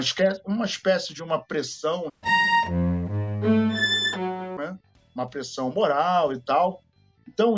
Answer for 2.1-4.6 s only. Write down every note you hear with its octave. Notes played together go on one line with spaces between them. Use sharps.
A#5
F2
G#2
A3
A6
F#3